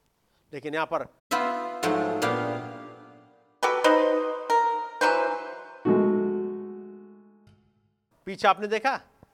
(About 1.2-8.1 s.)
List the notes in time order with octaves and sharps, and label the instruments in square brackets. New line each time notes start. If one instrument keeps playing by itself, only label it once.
[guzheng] B3 F4 B4 C5 E5
G#2 F3 F#3 G#3 A3
A#2 B3 D4 G4 F5
[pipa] F#4 G4 A4 B4
D#4 B4 C5 D#5
A#4
E3 F#3 B4 C5
[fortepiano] G#3 A3 F#4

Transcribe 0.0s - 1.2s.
लेकिन यहाँ पर